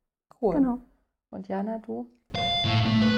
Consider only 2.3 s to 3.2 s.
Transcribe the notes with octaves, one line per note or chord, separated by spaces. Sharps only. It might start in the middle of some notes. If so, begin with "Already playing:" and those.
F5
A2
A3
B4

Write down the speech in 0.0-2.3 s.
Cool. Genau. Und Jana, du?